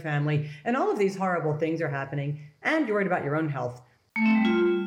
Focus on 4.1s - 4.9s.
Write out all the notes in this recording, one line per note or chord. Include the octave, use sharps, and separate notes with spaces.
A3
C4
G3
F4